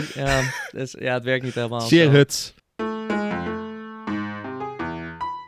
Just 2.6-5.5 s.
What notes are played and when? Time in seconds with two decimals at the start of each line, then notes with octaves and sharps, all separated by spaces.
2.79 A3
3.10 G#3
3.31 F2
3.46 A3
4.07 G#2
4.44 C3
4.60 G#4
4.79 E2
5.21 B5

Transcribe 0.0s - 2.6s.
Ja, dus, ja, het werkt niet helemaal. Zeer huts.